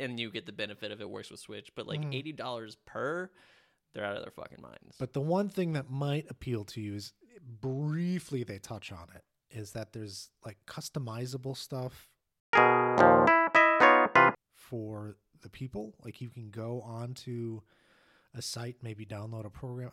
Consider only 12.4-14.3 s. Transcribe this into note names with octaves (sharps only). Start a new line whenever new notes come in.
B2 G#4 A#4
D#2 A#2 F3
E4
E4 D#5 E5
B3 D#4 F4 C#5
C3 E3 F4 B4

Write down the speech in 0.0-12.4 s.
and you get the benefit of it works with Switch. But like mm. eighty dollars per, they're out of their fucking minds. But the one thing that might appeal to you is briefly they touch on it is that there's like customizable stuff